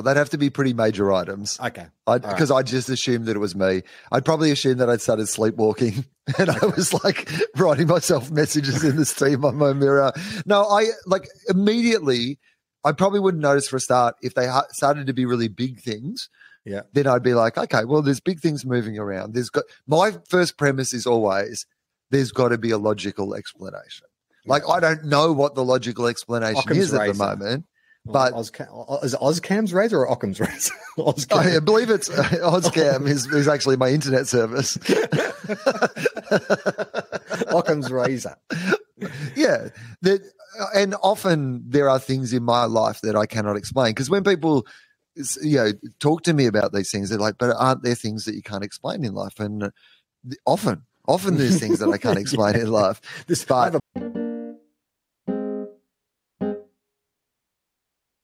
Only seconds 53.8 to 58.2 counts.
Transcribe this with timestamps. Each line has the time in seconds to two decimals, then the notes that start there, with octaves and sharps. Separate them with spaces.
53.96 C4
54.00 A#3 D4
54.15 A#3 D4
55.27 G#3 C4
56.41 G#3 C4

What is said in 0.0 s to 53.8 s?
They'd have to be pretty major items. okay, Because I just assumed that it was me. I'd probably assume that I'd started sleepwalking and I was like writing myself messages in the steam on my mirror. No, I like immediately, I probably wouldn't notice for a start if they ha- started to be really big things. Yeah. Then I'd be like, okay, well, there's big things moving around. There's got my first premise is always there's got to be a logical explanation. Like, I don't know what the logical explanation Occam's is at razor. the moment. But- Ozcam, is it Ozcam's razor or Occam's razor? Ozcam. I Oh, believe it's uh, Ozcam is, is actually my internet service. Occam's razor. yeah that and often there are things in my life that i cannot explain because when people you know talk to me about these things they're like but aren't there things that you can't explain in life and uh, often often there's things that i can't explain in life This But- I have a